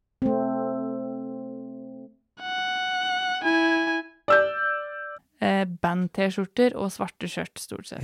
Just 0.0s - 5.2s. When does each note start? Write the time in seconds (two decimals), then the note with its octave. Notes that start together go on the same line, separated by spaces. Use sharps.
0.22 A3 C4
2.41 F#5
3.43 E4 G#5
4.28 D5 E6 G6